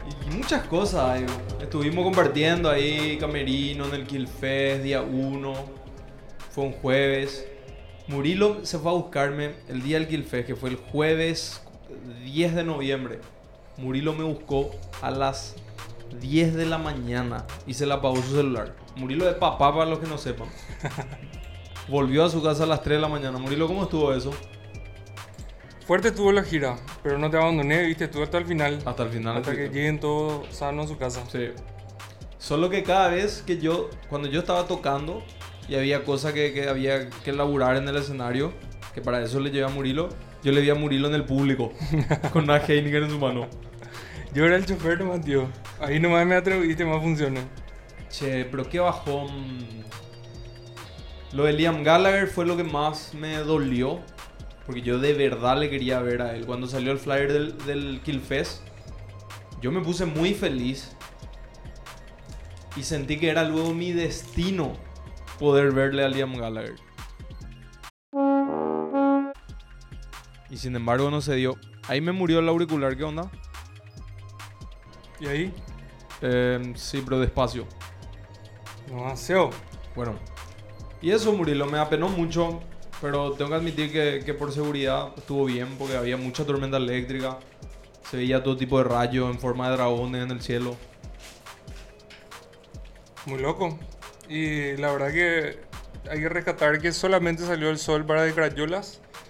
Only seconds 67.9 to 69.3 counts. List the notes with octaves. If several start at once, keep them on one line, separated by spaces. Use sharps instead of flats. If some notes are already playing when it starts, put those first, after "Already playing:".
C#4
D#2
C#4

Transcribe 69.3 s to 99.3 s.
Y sin embargo no se dio. Ahí me murió el auricular, ¿qué onda? Y ahí, Eh, sí, pero despacio. no aseo. Bueno, y eso Murilo me apenó mucho, pero tengo que admitir que, que por seguridad estuvo bien porque había mucha tormenta eléctrica, se veía todo tipo de rayos en forma de dragones en el cielo. Muy loco. Y la verdad que hay que rescatar que solamente salió el sol para The Crayolas